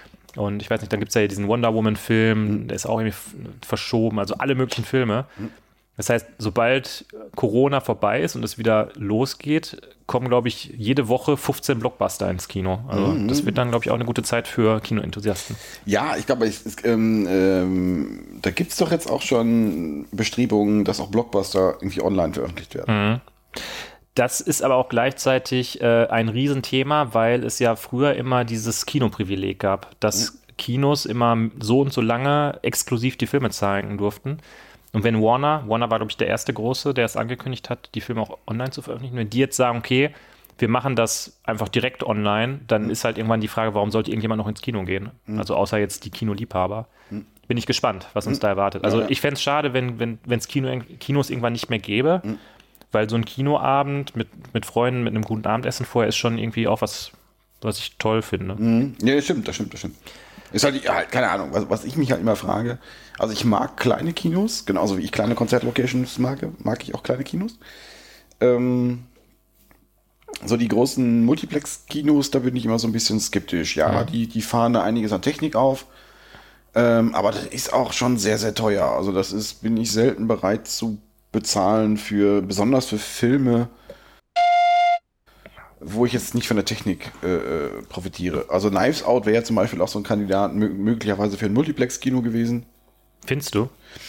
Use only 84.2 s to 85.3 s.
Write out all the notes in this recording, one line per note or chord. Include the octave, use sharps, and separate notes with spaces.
F5